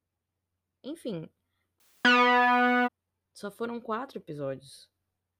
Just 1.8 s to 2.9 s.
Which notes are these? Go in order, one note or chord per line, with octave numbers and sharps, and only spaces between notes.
B3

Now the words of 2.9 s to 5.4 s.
só foram 4 episódios.